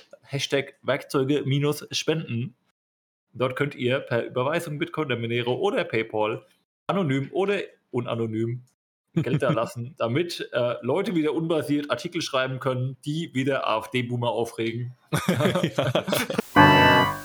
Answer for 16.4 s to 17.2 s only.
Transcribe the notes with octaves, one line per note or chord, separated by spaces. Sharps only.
G1 F#2 B2 A5 B5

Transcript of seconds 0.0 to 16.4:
Hashtag Werkzeuge minus Spenden. Dort könnt ihr per Überweisung Bitcoin der Monero oder PayPal anonym oder unanonym Geld da lassen, damit äh, Leute wieder unbasiert Artikel schreiben können, die wieder AfD-Boomer aufregen.